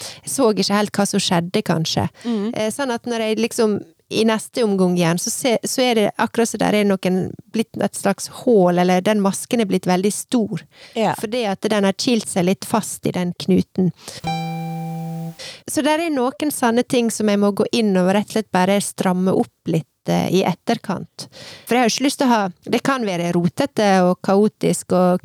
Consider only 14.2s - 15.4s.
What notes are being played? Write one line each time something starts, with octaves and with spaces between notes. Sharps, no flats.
E3 G5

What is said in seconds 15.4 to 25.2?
Så der er noen sanne ting som jeg må gå inn og rett og slett bare stramme opp litt i etterkant. For jeg har ikke lyst til å ha Det kan være rotete og kaotisk og